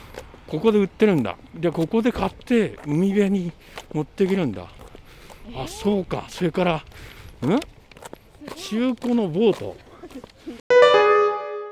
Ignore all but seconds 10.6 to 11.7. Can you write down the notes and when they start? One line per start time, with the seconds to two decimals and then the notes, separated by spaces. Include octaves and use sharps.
10.70 B4
10.82 D5
10.94 G#4